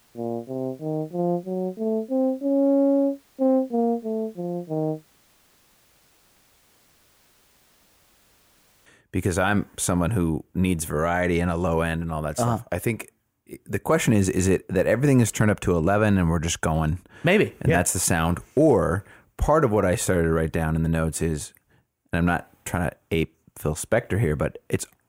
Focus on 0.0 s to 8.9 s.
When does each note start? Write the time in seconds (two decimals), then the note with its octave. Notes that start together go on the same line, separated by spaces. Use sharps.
0.16 A#2
0.48 C3
0.80 D#3
1.13 F3
1.46 F#3
1.78 A3
2.10 C4
2.42 C#4
3.39 C4
3.72 A#3
4.04 A3
4.37 F3
4.69 D#3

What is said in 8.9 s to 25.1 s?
because I'm someone who needs variety and a low end and all that Uh-huh. stuff. I think the question is is it that everything is turned up to 11 and we're just going Maybe. and yeah. that's the sound or part of what I started to write down in the notes is and I'm not trying to ape Phil Spector here but it's